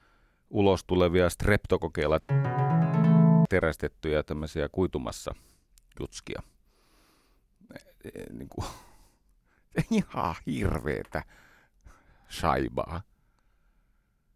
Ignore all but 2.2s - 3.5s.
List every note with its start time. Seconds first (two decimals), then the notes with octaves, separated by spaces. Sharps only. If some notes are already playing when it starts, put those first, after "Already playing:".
2.29 C#3
2.44 B2
2.58 C#3
2.70 E3
2.82 G#3
2.93 A3
3.04 A3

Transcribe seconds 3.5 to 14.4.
terästettyjä tämmöisiä kuitumassa jutskia. Niin kuin, ihan hirveetä saibaa